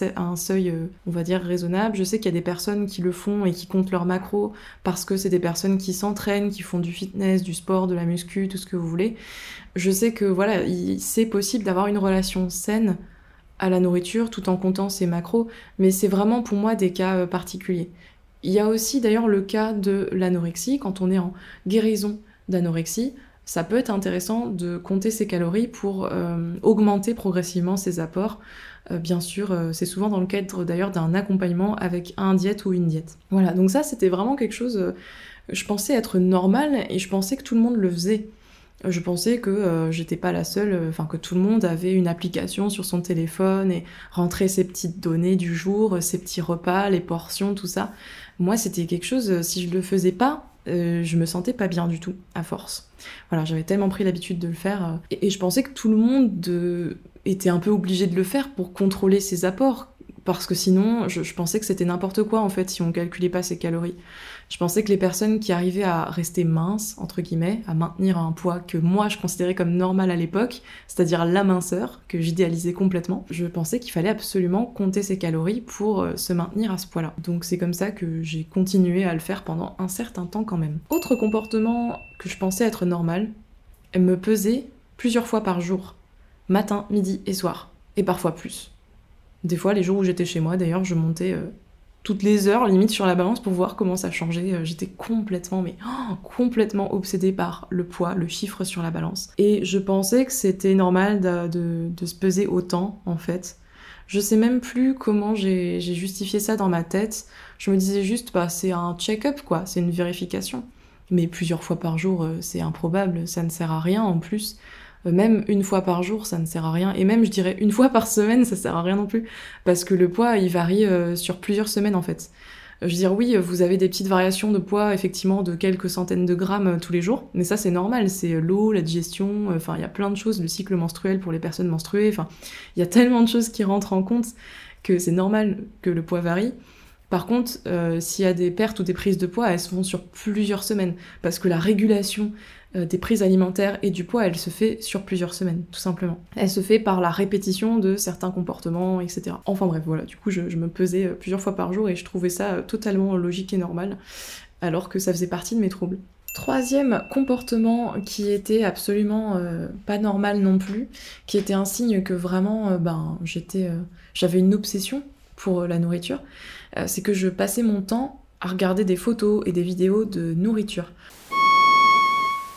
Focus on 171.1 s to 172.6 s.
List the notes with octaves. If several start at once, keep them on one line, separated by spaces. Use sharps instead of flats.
C#6